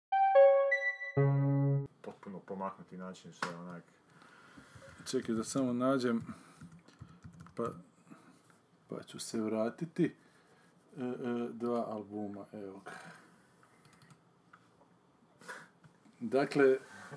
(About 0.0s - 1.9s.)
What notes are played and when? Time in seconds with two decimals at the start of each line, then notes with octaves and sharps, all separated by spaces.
0.12 G5
0.35 C#5
0.71 B6
1.17 C#3